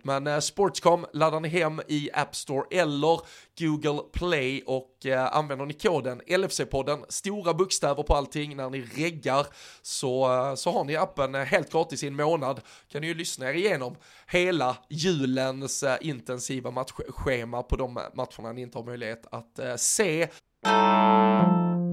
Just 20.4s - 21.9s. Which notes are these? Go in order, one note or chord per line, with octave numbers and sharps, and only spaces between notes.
A2 G3 A3 D#4 A4 G6
F3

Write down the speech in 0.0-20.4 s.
Men Sportscom laddar ni hem i App Store eller Google Play och eh, använder ni koden LFC-podden, stora bokstäver på allting när ni reggar så, eh, så har ni appen helt gratis i en månad. Kan ni ju lyssna er igenom hela julens eh, intensiva matchschema på de matcherna ni inte har möjlighet att eh, se